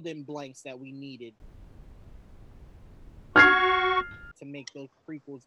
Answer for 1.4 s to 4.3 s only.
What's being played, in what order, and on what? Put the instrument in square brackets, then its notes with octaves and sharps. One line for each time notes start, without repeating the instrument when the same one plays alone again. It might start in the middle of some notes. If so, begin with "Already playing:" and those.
[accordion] F#4 C#6 [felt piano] F6 G#6 C7